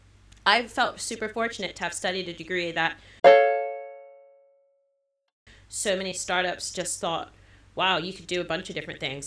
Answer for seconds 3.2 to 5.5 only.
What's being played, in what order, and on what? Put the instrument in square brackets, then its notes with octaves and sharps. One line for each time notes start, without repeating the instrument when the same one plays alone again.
[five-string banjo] A4 C#5 F5